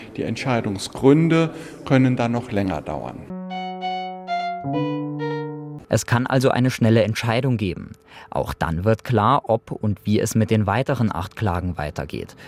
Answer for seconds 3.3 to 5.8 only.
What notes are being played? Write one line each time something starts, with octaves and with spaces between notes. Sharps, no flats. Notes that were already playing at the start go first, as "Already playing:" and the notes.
Already playing: F#3
F#5
F#5
F5
C#3
D3 B4
A#4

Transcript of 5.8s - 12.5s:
Es kann also eine schnelle Entscheidung geben. Auch dann wird klar, ob und wie es mit den weiteren acht Klagen weitergeht.